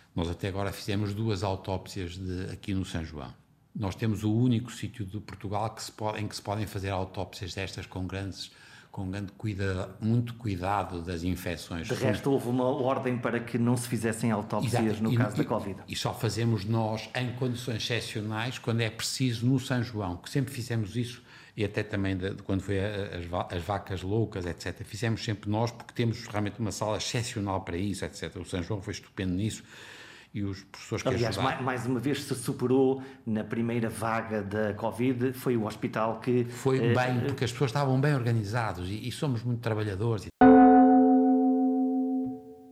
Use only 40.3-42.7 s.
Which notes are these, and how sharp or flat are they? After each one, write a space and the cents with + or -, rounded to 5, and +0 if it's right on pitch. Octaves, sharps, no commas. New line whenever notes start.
C4 +0 A4 +0 F#5 +0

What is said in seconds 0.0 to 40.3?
Nós até agora fizemos duas autópsias de, aqui no São João. Nós temos o único sítio de Portugal que pode, em que se podem fazer autópsias destas com grandes com grande cuida, muito cuidado das infecções. De resto, houve uma ordem para que não se fizessem autópsias Exato. no e, caso e, da Covid. E só fazemos nós em condições excepcionais, quando é preciso, no São João, que sempre fizemos isso e até também de, de quando foi as, as, vacas loucas, etc. Fizemos sempre nós, porque temos realmente uma sala excepcional para isso, etc. O São João foi estupendo nisso e os professores que Aliás, ajudaram. mais uma vez se superou na primeira vaga da Covid, foi o hospital que... Foi eh, bem, porque as pessoas estavam bem organizados e, e, somos muito trabalhadores e